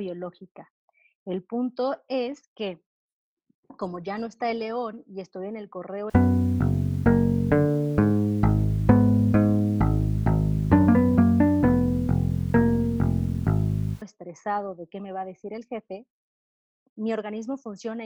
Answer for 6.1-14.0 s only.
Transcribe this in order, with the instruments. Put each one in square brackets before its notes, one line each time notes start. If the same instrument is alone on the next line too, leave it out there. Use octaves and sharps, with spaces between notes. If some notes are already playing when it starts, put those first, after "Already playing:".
[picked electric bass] F#2 B3
F#1
F#1 A#3
D3
G#2
G#1
G#2 B3
G#2
G#1
G#1
F#2 D4
A#3
B3
F#2 A#3
D4
F1 B3
F1
F1 A#3
F1
G#1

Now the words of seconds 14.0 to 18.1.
estresado de qué me va a decir el jefe, mi organismo funciona